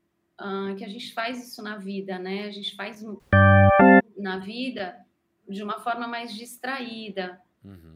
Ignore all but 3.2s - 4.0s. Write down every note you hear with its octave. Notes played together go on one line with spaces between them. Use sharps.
G2 D5 G5
G3 C4 F5 A5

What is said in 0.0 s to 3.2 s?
uh, que a gente faz isso na vida, né? A gente faz